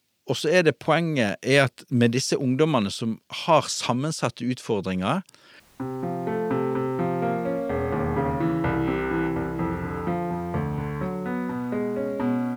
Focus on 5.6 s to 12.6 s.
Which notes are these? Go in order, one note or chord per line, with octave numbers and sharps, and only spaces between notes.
C3
F3
A3
C3
C3
F3
A#3
C#4
E1
D#2
C#3
E3
C2
C3
E3
C2
F2
D3
F3
F2
D2
D3
F#3
B3
B2
G#3
C#4
B2